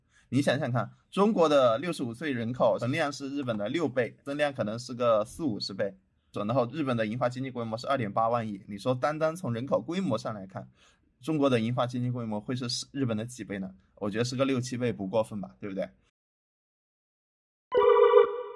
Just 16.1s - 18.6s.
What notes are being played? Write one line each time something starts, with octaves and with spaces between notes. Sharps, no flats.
G#4 A#4 B4 B5 D6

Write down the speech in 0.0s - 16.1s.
你想想看，中国的六十五岁人口存量是日本的六倍，增量可能是个四五十倍。然后日本的银发经济规模是二点八万亿，你说单单从人口规模上来看，中国的银发经济规模会是日本的几倍呢？我觉得是个六七倍不过分吧，对不对？